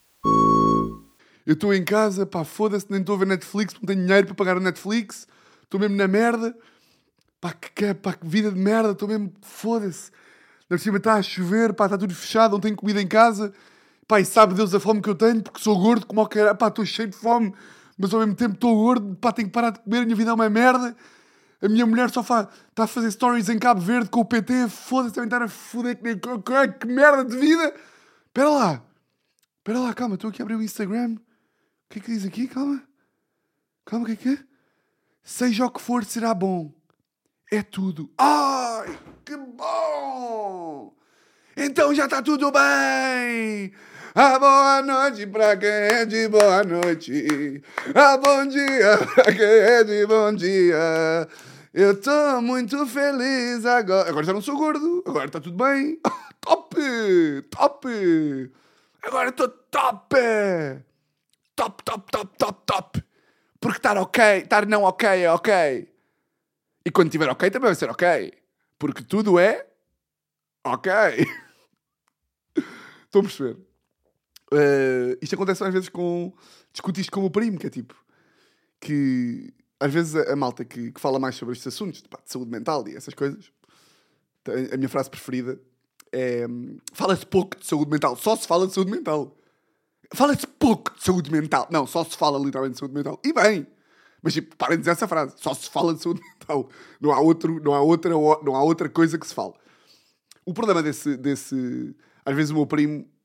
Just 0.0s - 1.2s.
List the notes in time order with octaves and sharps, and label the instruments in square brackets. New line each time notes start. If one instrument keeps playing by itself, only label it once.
[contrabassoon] A1 [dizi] C#6